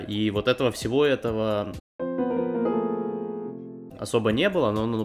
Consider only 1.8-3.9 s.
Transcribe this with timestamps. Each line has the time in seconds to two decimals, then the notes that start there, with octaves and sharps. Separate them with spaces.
1.99 F3 C4 C5
2.18 B3 B4
2.30 A#4
2.36 F3 B3 B4
2.54 A#3 A#4
2.65 G#4
2.72 F3 A3 A4
3.09 F3
3.45 C3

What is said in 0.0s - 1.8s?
и вот этого всего этого